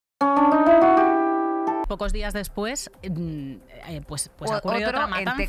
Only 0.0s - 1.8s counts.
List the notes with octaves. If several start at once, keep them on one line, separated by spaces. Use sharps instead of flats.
C#4
D4
D#4
E4
F#4
G4
A4